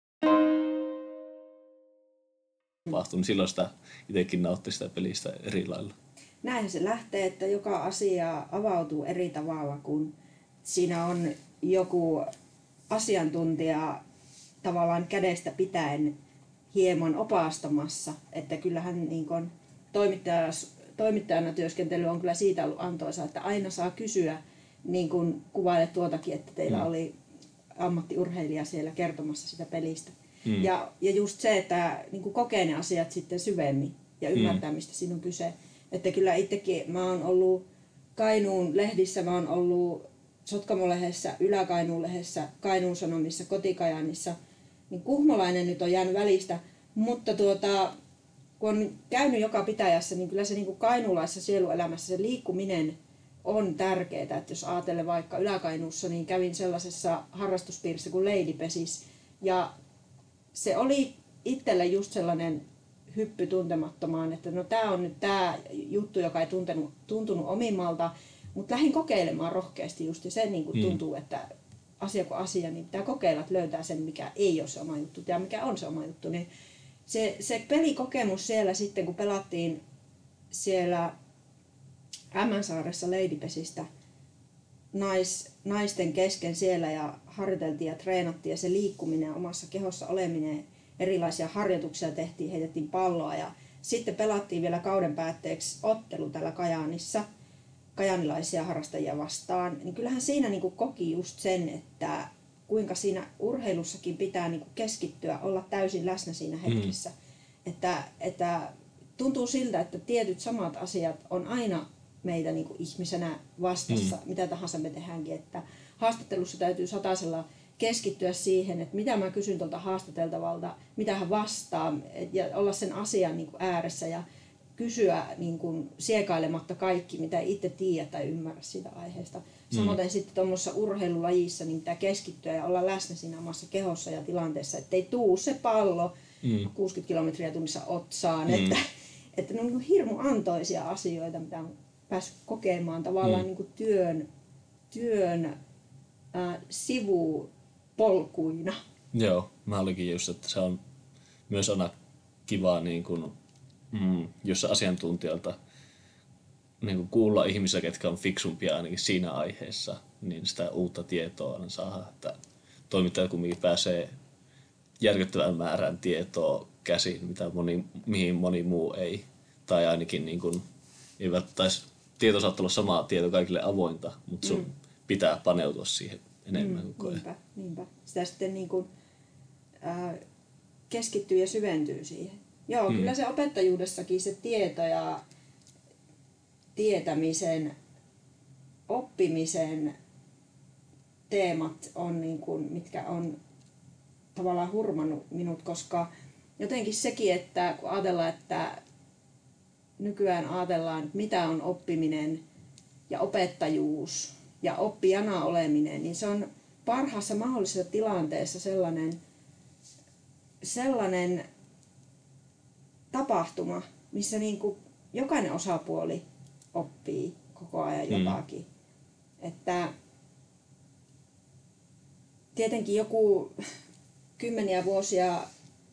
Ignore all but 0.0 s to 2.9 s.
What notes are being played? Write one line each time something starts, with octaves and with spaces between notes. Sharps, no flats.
D#4 C5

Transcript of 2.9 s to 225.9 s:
tapahtuu, niin silloin sitä itsekin nautti sitä pelistä eri lailla. Näin se lähtee, että joka asia avautuu eri tavalla, kun siinä on joku asiantuntija tavallaan kädestä pitäen hieman opastamassa, että kyllähän niin kuin toimittaja, toimittajana työskentely on kyllä siitä ollut antoisa, että aina saa kysyä, niin kuin kuvailet tuotakin, että teillä mm. oli ammattiurheilija siellä kertomassa sitä pelistä. Mm. Ja, ja just se, että niin kuin kokee ne asiat sitten syvemmin ja ymmärtää, mm. mistä siinä on kyse. Että kyllä itsekin mä oon ollut Kainuun lehdissä, mä oon ollut Sotkamo-lehdessä, Ylä-Kainuun-lehdessä, Kainuun Sanomissa, Kotikajanissa, niin kuhmolainen nyt on jäänyt välistä, mutta tuota, kun on käynyt joka pitäjässä, niin kyllä se niin kuin kainuulaisessa sieluelämässä se liikkuminen on tärkeää. Että jos ajattelee vaikka Yläkainuussa, niin kävin sellaisessa harrastuspiirissä kuin Lady Pesis, Ja se oli itselle just sellainen hyppy tuntemattomaan, että no tämä on nyt tämä juttu, joka ei tuntenut, tuntunut omimmalta, mutta lähdin kokeilemaan rohkeasti just ja se niin kuin tuntuu, mm. että asia kuin asia, niin pitää kokeilla, että löytää sen, mikä ei ole se oma juttu ja mikä on se oma juttu. Niin se, se pelikokemus siellä sitten, kun pelattiin siellä Ämmänsaaressa Leidipesistä nais, naisten kesken siellä ja harjoiteltiin ja treenattiin ja se liikkuminen omassa kehossa oleminen, erilaisia harjoituksia tehtiin, heitettiin palloa ja sitten pelattiin vielä kauden päätteeksi ottelu täällä Kajaanissa kajanilaisia harrastajia vastaan, niin kyllähän siinä niin koki just sen, että kuinka siinä urheilussakin pitää niin keskittyä, olla täysin läsnä siinä hetkessä. Mm. Että, että tuntuu siltä, että tietyt samat asiat on aina meitä niin kuin ihmisenä vastassa, mm. mitä tahansa me tehdäänkin. Että haastattelussa täytyy satasella keskittyä siihen, että mitä mä kysyn tuolta haastateltavalta, mitä hän vastaa, ja olla sen asian niin kuin ääressä ja kysyä niin kuin siekailematta kaikki, mitä itse tiedät tai ymmärrä siitä aiheesta. Mm. Samoin sitten tuommoisessa urheilulajissa niin pitää keskittyä ja olla läsnä siinä omassa kehossa ja tilanteessa, ettei tuu se pallo mm. 60 kilometriä tunnissa otsaan. Mm. Että, että ne on niin hirmu antoisia asioita, mitä on päässyt kokemaan tavallaan mm. niin kuin työn, työn äh, sivupolkuina. Joo, mä olikin just, että se on myös aina kivaa niin kuin, mm, jos asiantuntijalta niin kuin kuulla ihmisiä, ketkä on fiksumpia ainakin siinä aiheessa, niin sitä uutta tietoa aina saa, että toimittaja kumminkin pääsee järkyttävän määrän tietoa käsiin, mitä moni, mihin moni muu ei. Tai ainakin niin kuin, ei välttäisi, tieto saattaa olla samaa tieto kaikille avointa, mutta sun mm. pitää paneutua siihen enemmän mm, kuin niinpä, niinpä. Sitä sitten niin kuin, äh, keskittyy ja syventyy siihen. Joo, mm. kyllä se opettajuudessakin se tieto ja tietämisen, oppimisen teemat on niin kuin, mitkä on tavallaan hurmannut minut, koska jotenkin sekin, että kun ajatellaan, että nykyään ajatellaan, että mitä on oppiminen ja opettajuus ja oppijana oleminen, niin se on parhaassa mahdollisessa tilanteessa sellainen, sellainen tapahtuma, missä niin kuin jokainen osapuoli oppii koko ajan mm. jotakin. Mm. Että tietenkin joku kymmeniä vuosia